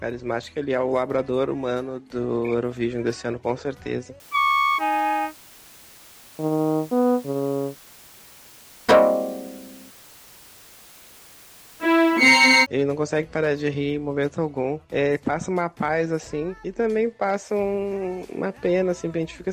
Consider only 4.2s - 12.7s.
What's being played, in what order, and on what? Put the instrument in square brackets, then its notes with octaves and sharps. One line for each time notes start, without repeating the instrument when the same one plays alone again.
[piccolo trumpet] C#6 [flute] D6
[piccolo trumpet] D#4 [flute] G#5
[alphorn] D#3
B3
C#3
[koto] G3 G#3 A#3 C4 E4 F#4
[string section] E4
C4 A#5 C7 C#7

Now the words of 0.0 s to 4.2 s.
carismática. Ele é o labrador humano do Eurovision desse ano, com certeza.